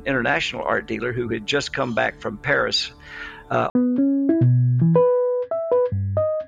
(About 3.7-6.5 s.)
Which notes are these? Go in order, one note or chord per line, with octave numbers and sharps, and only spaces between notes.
B3
C#4
E4
B2
E3
B4
E5
B4
G2
D#5